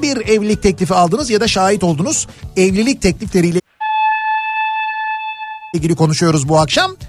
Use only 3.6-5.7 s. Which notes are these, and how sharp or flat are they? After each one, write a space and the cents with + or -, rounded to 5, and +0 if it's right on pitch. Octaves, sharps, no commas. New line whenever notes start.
A5 -20